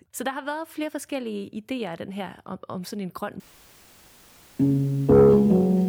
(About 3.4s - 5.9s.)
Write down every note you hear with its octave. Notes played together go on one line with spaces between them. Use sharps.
C#3
C#2
G#3
F#3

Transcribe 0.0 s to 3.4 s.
Så der har været flere forskellige idéer af den her, om, om sådan en grøn